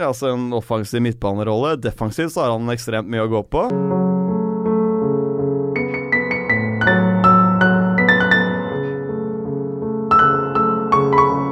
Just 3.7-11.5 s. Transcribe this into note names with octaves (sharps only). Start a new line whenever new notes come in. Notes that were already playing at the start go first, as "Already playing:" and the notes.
Already playing: C#3 F#3 A3
F#3
A3
A3
C#3
C#3
B3 C#7
C#7
B3 B6
C#7
A2 B6
F#6
F#3 A6
F#3 E6
F#3 F#6
B3 B6
A6
F#6
B3 A6
C#3
A3
C#3
A3
E6
C#3 F#6
A3 E6
C#3 C#6
B5
C#6
C#3